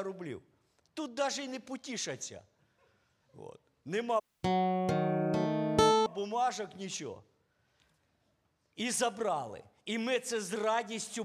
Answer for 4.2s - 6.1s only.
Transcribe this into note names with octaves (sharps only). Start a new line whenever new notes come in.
F#3
D#3
A3
A4